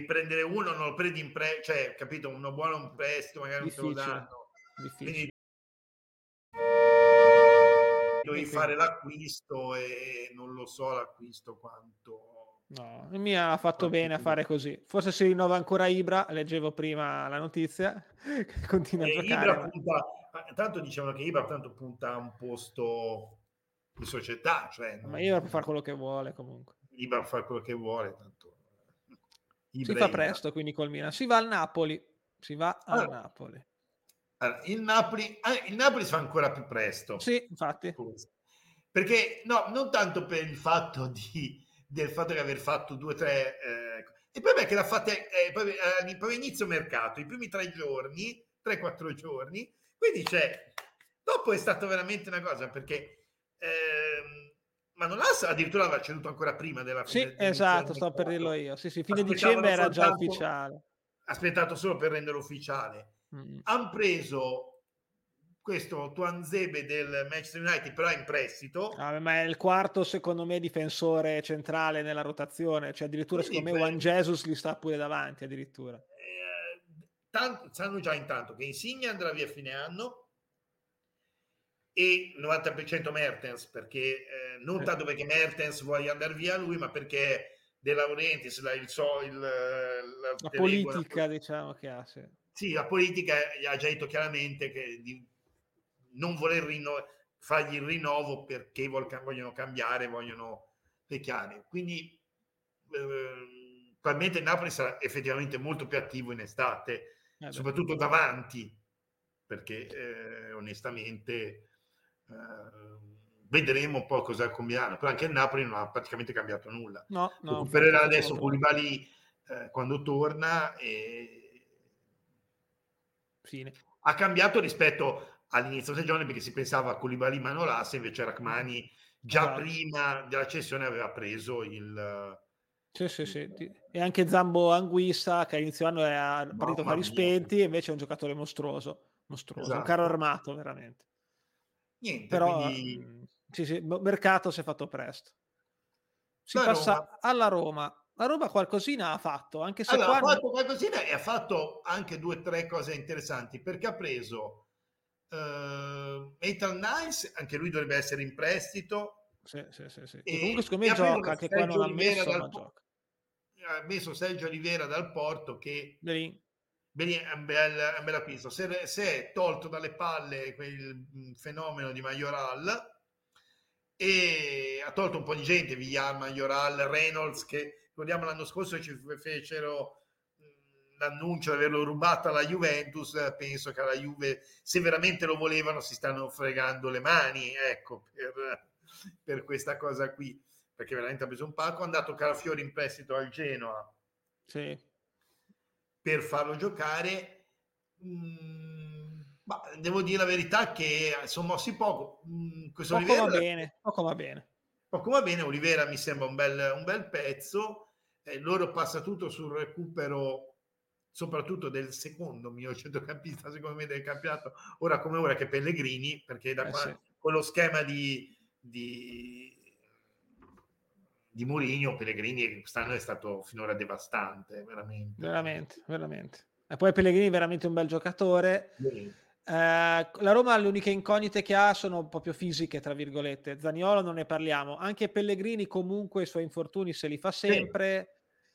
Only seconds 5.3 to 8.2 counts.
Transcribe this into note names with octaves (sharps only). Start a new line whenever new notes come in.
A#4 D5